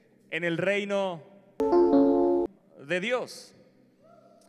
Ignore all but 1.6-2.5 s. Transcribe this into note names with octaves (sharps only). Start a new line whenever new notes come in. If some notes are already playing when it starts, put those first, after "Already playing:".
Already playing: C#4 A4
F4
C#4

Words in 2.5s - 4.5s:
de Dios.